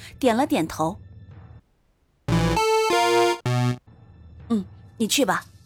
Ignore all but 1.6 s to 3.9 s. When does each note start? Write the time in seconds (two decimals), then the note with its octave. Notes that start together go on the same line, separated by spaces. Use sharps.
2.28 A#1 E3
2.57 A4
2.90 F4 A#4
3.46 B2